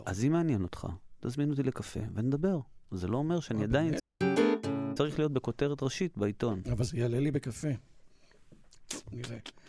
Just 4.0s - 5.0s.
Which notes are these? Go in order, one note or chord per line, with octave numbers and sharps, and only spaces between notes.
C#3 F#3 G4
A3 B3 D4 G#4 A#4
A2 C#3